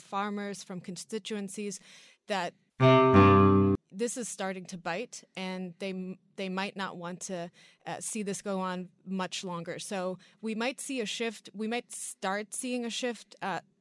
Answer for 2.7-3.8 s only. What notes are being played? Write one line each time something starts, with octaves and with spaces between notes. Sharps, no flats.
C3
G2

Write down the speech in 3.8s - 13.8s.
this is starting to bite, and they they might not want to uh, see this go on much longer. So we might see a shift. We might start seeing a shift uh,